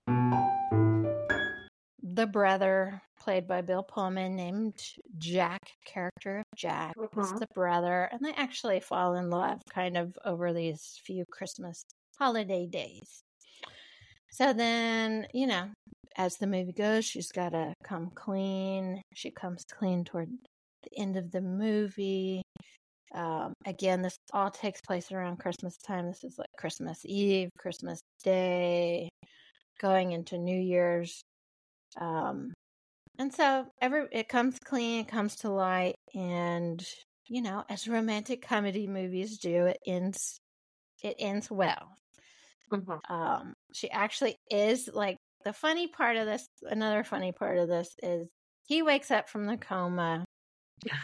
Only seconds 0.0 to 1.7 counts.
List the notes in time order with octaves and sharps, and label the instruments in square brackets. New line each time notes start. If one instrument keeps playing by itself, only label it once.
[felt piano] B2
G5
A2
D5
G#6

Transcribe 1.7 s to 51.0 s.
the brother, played by Bill Pullman, named Jack, character of Jack, is Mhm. the brother, and they actually fall in love kind of over these few Christmas holiday days. So then, you know, as the movie goes, she's got to come clean. She comes clean toward the end of the movie. Um, again, this all takes place around Christmas time. This is like Christmas Eve, Christmas Day, going into New Year's. Um, and so every it comes clean, it comes to light, and you know, as romantic comedy movies do, it ends it ends well. Mhm. Um, she actually is like the funny part of this. Another funny part of this is he wakes up from the coma.